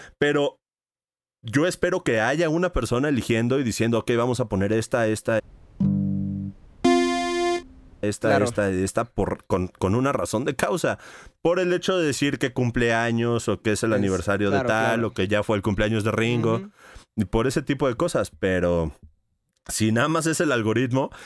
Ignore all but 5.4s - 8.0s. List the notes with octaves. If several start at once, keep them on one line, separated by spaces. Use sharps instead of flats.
G2 D3 G3
C4 F4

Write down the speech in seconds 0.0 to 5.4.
pero yo espero que haya una persona eligiendo y diciendo, ok, vamos a poner esta, esta,